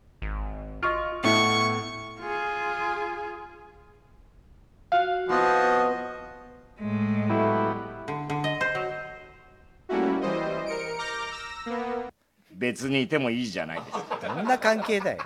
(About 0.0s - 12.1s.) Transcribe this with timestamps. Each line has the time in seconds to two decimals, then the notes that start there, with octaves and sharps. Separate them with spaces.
0.22 G#1
0.83 F4 D#5 C#6 F6
1.24 A2 A3 B3 E4 C#6
2.20 F4 G#4
4.92 F4 F#4 F5 F#5
5.29 F3 B3 C4 E4 F#4 D#5
6.80 A2 G#3
7.30 F#3 G3 A3 B3 E4
8.08 D3
8.30 D3
8.44 D#5
8.61 C5
8.75 F#3
9.89 G3 A3 A#3 C#4 E4 F#4
10.21 E3 G3 C5 D#5
10.66 A#4 C#7 D7
10.98 A#5 D6 F6 G6 A#6
11.31 E6 A#6
11.66 A#3 B3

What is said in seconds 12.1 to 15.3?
別にいてもいいじゃないです。かどんな関係だよ。